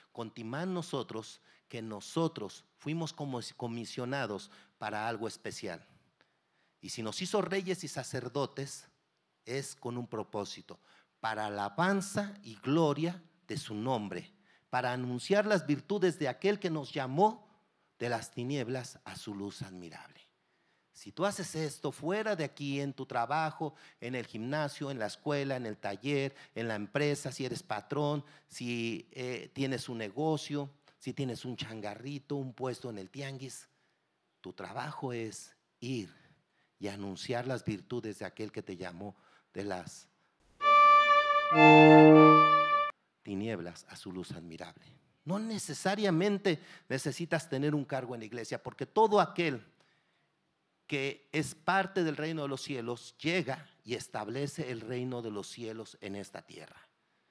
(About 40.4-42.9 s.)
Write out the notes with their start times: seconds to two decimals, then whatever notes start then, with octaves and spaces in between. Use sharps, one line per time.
40.63 D5
41.53 D#3 F5 A5
42.13 D5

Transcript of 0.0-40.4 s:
Contiman nosotros que nosotros fuimos como comisionados para algo especial. Y si nos hizo reyes y sacerdotes, es con un propósito, para alabanza y gloria de su nombre, para anunciar las virtudes de aquel que nos llamó de las tinieblas a su luz admirable. Si tú haces esto fuera de aquí, en tu trabajo, en el gimnasio, en la escuela, en el taller, en la empresa, si eres patrón, si eh, tienes un negocio, si tienes un changarrito, un puesto en el tianguis, tu trabajo es ir y anunciar las virtudes de aquel que te llamó de las